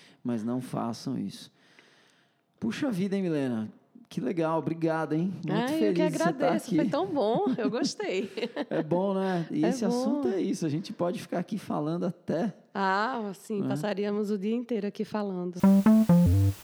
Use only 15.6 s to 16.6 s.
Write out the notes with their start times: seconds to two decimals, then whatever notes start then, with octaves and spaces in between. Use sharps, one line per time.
15.63 G3
15.86 A3
16.09 F3
16.26 F2
16.33 G2